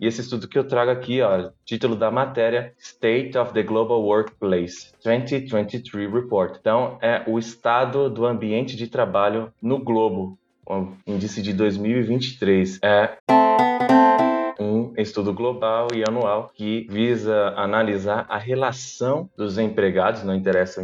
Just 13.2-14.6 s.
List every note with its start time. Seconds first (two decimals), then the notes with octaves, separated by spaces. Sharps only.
13.29 A3 C4
13.59 B3
13.80 B3
13.89 A3 C4
14.18 C4 E4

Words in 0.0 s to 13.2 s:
E esse estudo que eu trago aqui, ó, título da matéria, State of the Global Workplace 2023 Report. Então, é o estado do ambiente de trabalho no globo, o índice de 2023 é